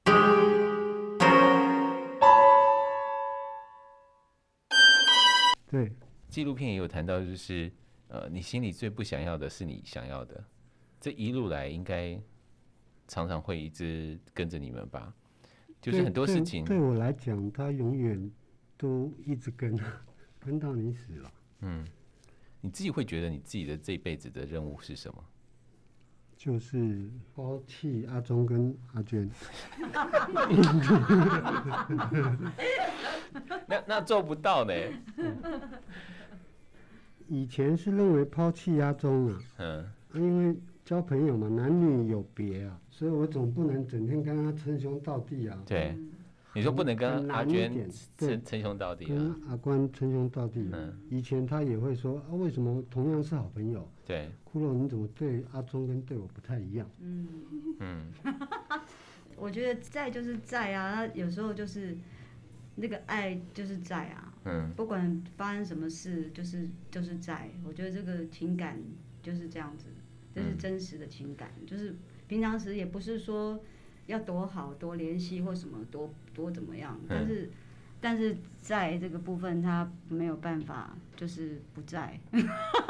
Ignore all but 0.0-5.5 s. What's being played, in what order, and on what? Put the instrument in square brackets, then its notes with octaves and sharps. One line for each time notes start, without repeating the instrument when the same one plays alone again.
[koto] G#3 G4
B3 C#4 F#4 A#4 C5
[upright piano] C#5 A5 B5
[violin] G6
B5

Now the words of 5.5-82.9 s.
对。纪录片也有谈到，就是呃，你心里最不想要的是你想要的，这一路来应该常常会一直跟着你们吧。就是很多事情对，对我来讲，他永远都一直跟，跟到你死了。嗯，你自己会觉得你自己的这辈子的任务是什么？就是抛弃阿忠跟阿娟。那那做不到呢？以前是认为抛弃阿忠啊，嗯，因为。交朋友嘛，男女有别啊，所以我总不能整天跟他称兄道弟啊。对，你说不能跟阿娟称称兄道弟啊？跟阿关称兄道弟。嗯。以前他也会说啊，为什么同样是好朋友？对。骷髅，你怎么对阿忠跟对我不太一样？嗯嗯。我觉得在就是在啊，他有时候就是那个爱就是在啊。嗯。不管发生什么事，就是就是在。我觉得这个情感就是这样子。这是真实的情感，嗯、就是平常时也不是说要多好多联系或什么多多怎么样，嗯、但是但是在这个部分他没有办法，就是不在，